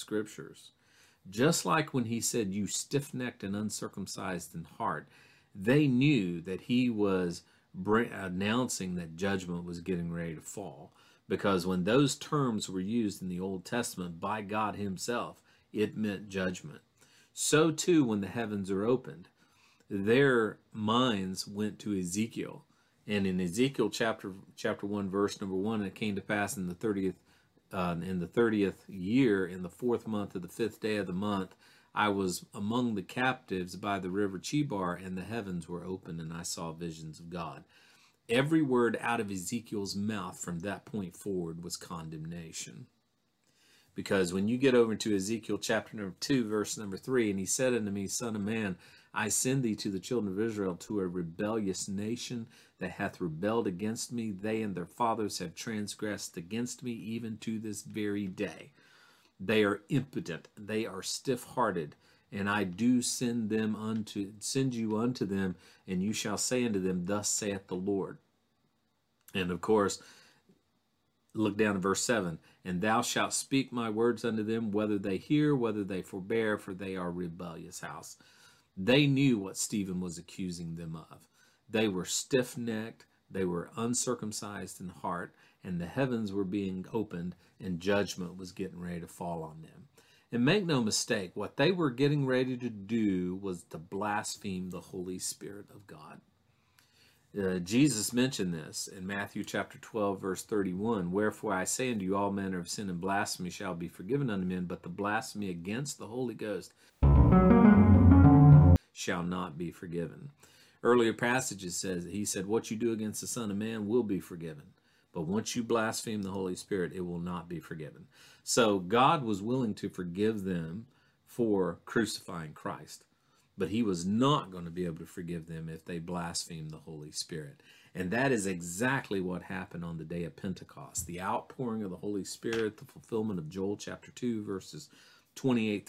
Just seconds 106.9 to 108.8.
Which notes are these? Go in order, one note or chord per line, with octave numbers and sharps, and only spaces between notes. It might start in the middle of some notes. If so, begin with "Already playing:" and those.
C#2
A#1
F#3
A#3
G#3
F#2
F2
C#4
D3
F2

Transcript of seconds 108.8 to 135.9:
shall not be forgiven. Earlier passages says he said, What you do against the Son of Man will be forgiven. But once you blaspheme the Holy Spirit, it will not be forgiven. So God was willing to forgive them for crucifying Christ but he was not going to be able to forgive them if they blasphemed the Holy Spirit. And that is exactly what happened on the day of Pentecost. The outpouring of the Holy Spirit, the fulfillment of Joel chapter 2, verses 28